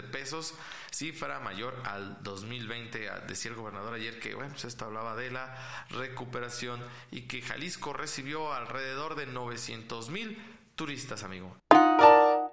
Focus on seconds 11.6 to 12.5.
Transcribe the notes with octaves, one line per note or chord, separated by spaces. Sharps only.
D#4 F4 F#5
A#4 D5 A5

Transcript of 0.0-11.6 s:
pesos, cifra mayor al 2020. Decía el gobernador ayer que, bueno, pues esto hablaba de la recuperación y que Jalisco recibió alrededor de 900 mil turistas, amigo,